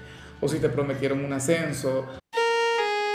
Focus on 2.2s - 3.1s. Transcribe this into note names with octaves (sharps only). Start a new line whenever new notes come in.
A#4
G#4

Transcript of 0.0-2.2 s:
O si te prometieron un ascenso